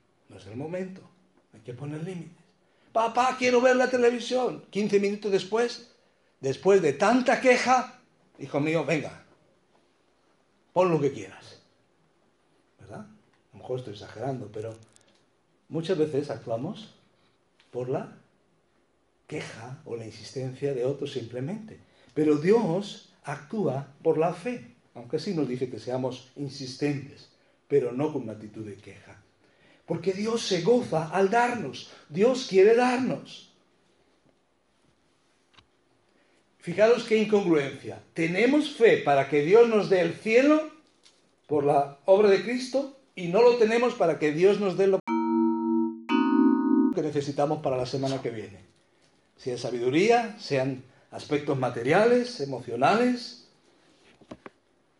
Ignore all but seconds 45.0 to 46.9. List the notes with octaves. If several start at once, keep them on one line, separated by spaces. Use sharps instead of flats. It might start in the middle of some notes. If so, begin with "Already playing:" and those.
A#3 E4
A#3 C4 C#4 D#4 F#4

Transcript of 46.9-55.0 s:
que necesitamos para la semana que viene. Sea sabiduría, sean aspectos materiales, emocionales.